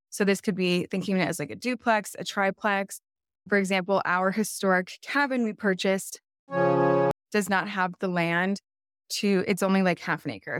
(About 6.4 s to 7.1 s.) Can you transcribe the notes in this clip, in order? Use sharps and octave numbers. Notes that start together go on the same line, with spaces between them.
C#3 F3 C#4 C#5
C#5